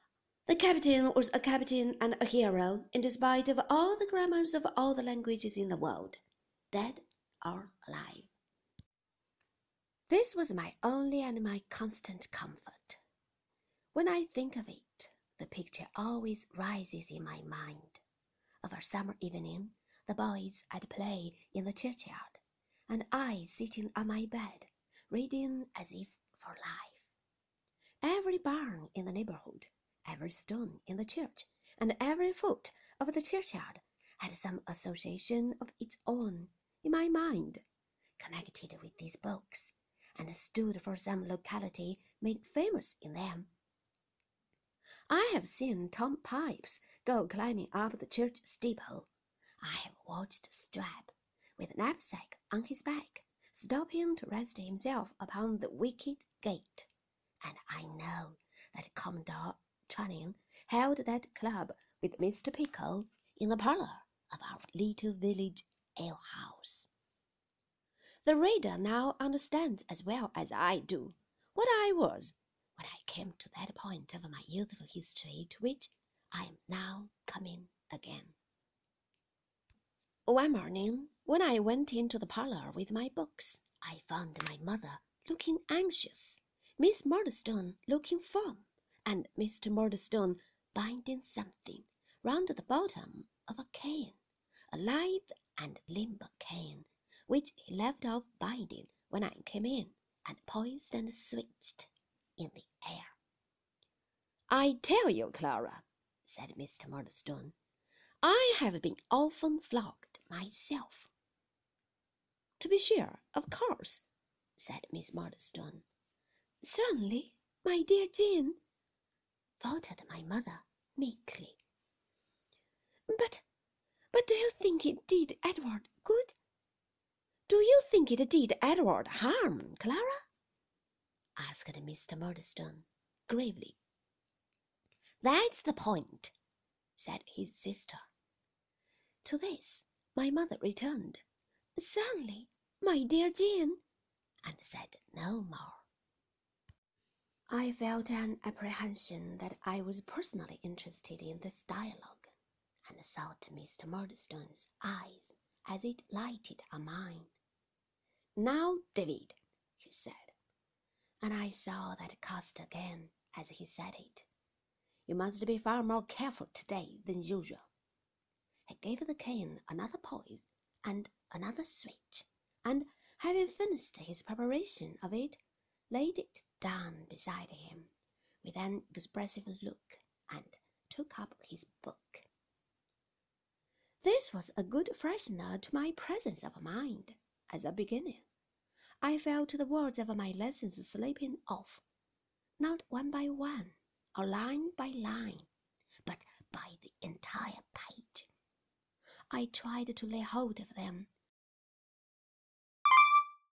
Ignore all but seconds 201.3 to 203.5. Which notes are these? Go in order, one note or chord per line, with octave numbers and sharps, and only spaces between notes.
D6
C6
D6